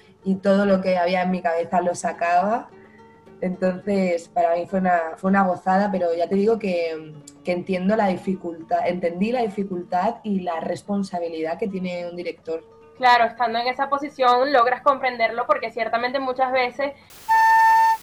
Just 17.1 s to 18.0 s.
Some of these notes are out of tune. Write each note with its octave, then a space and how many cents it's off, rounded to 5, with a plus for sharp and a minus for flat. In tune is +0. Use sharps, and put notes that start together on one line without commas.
A5 +30